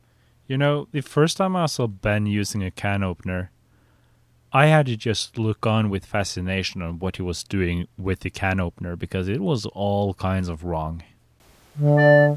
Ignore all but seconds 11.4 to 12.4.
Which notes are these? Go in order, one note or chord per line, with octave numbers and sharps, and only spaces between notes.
D3
D5